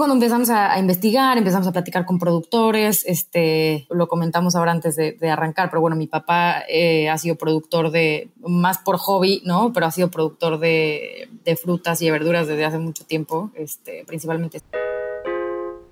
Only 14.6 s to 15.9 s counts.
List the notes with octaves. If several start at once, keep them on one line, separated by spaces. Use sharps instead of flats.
G#4 B4 D#5
F4 G#4 C5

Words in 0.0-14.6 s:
cuando empezamos a, investigar, empezamos a platicar con productores, este, lo comentamos ahora antes de, arrancar, pero bueno, mi papá eh, ha sido productor de, más por hobby, ¿no? Pero ha sido productor de, de frutas y verduras desde hace mucho tiempo, este, principalmente